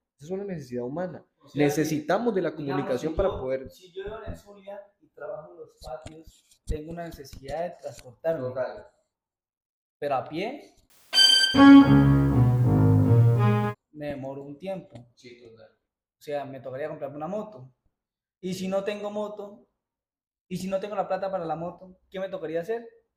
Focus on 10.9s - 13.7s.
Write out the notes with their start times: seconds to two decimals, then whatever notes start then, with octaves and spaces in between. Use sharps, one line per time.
11.14 G6
11.54 C#4
11.84 C#2
12.32 B2
12.62 G#1
13.01 A#2
13.35 G#3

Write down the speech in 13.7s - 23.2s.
me demoro un tiempo. Sí, total. O sea, me tocaría comprarme una moto. Y si no tengo moto, y si no tengo la plata para la moto, ¿qué me tocaría hacer?